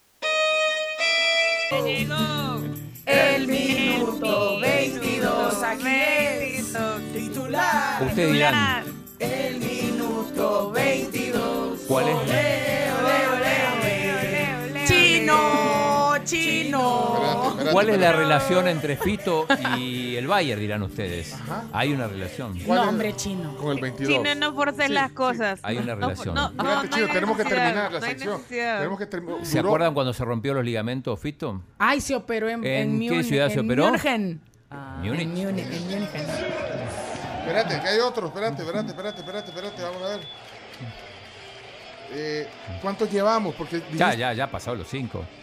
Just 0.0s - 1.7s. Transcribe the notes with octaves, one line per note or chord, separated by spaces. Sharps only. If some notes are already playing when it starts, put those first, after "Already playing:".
D#5
E5 D7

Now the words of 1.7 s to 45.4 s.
Ya llegó. El minuto 22. Aquí es. Titular. Ustedes dirán, El minuto 22. ¿cuál es? Chino, chino. ¿Cuál es la relación entre Fito y el Bayern, dirán ustedes? Hay una relación. ¿Cuál es? Nombre chino. Con el 22. Chino, no forces las cosas. Hay una relación. No, no, Espérate, no Chino, tenemos que necesidad, terminar la no hay sección. necesidad. Tenemos que terminar. ¿Se acuerdan cuando se rompió los ligamentos, Fito? Ay, se operó en, ¿En qué Múnich- ciudad se en operó? München. Múnich. En Múnich. En Múnich. Espérate, que hay otro. Espérate, espérate, espérate, espérate, espérate. Vamos a ver. Eh, ¿Cuántos llevamos? Porque Ya, dijiste- ya, ya pasado los cinco.